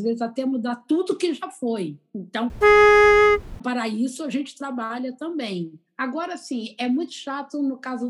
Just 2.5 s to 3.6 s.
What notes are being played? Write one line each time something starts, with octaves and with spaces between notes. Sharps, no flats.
G#4